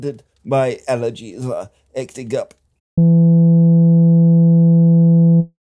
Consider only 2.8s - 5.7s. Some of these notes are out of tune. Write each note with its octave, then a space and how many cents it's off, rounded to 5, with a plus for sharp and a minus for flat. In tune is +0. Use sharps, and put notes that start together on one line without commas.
E3 +25